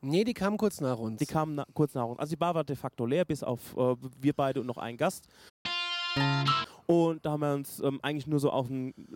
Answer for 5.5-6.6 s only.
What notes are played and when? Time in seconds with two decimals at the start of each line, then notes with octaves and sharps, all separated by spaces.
5.66 F4
6.16 C#3 D#4 E4 A5
6.47 A#3 E4 C6 D6 E6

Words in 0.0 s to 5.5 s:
nee, die kamen kurz nach uns. Die kamen na kurz nach uns. Also die Bar war de facto leer, bis auf äh, wir beide und noch ein Gast.